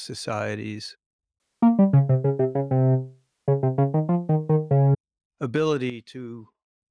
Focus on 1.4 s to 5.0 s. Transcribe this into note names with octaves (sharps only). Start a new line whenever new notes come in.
A#3
G3
C#3
C3
C#3
C3
C#3
C3
C#3
C3
C#3
D#3
F3
D#3
D#3
C#3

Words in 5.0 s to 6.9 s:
ability to